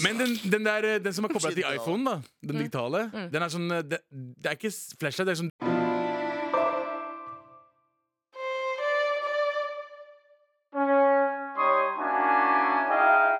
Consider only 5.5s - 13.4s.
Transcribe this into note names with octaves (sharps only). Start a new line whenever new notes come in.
B2 F3 D4 E4
C5 E5 D6
C5
D5
D5
C#4
G3 D#4 C#5 C6 C#6 D#6
A#3 C#4 D4 E4 F#4 G#5
D#4 E4 G#4 D#5 F5 G5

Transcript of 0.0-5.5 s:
Men den, den, der, eh, den som er kobla til iPhone, da den digitale, den er sånn eh, det, det er ikke s- flashlight, det er sånn